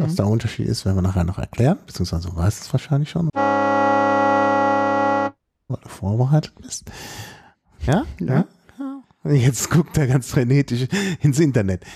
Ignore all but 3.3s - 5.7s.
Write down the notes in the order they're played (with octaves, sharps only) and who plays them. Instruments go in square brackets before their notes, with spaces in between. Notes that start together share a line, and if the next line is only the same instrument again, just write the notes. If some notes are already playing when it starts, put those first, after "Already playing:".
[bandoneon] G#2 C#4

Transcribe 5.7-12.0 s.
weil du vorbereitet bist. Ja? Ja. Jetzt guckt er ganz frenetisch ins Internet.